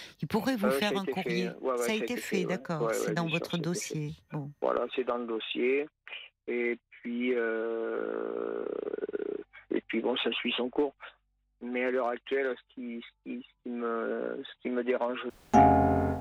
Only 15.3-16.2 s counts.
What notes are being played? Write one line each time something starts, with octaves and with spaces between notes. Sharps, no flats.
F1 C#3 F5 F#5 G#5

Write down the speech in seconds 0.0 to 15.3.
Ils pourraient vous Euh, ça faire un fait, courrier. ouais, ça a été fait, d'accord. Ouais, C'est dans sûr, votre dossier. Bon. Voilà, c'est dans le dossier. Et puis, euh, et puis bon, ça suit son cours. Mais à l'heure actuelle, ce qui, ce qui, ce qui me, ce qui me dérange,